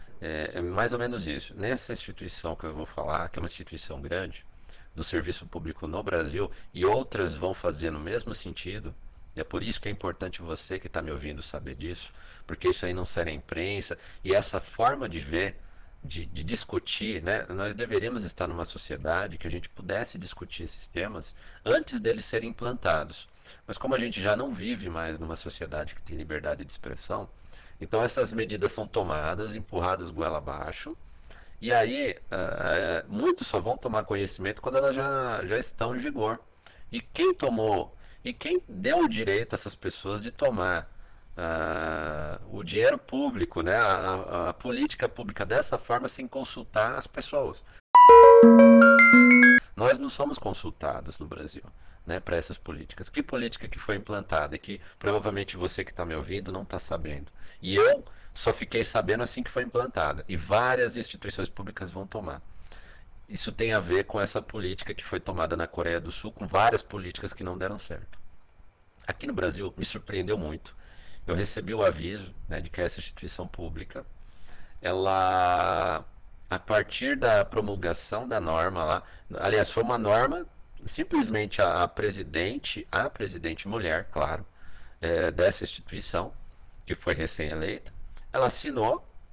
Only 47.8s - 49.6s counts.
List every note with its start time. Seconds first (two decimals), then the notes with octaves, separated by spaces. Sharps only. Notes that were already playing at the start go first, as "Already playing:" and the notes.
47.95 B5
48.09 A#4
48.23 C#5
48.43 A#3
48.59 C#5
48.82 F6
48.99 C7
49.13 B3
49.31 C#7
49.43 G#6